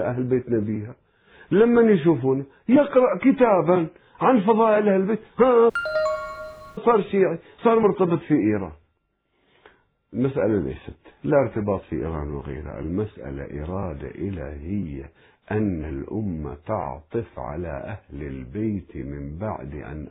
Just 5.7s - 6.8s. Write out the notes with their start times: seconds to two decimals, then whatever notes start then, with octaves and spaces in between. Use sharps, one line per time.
5.75 F6
5.85 D#5
5.95 D#5
6.05 C#6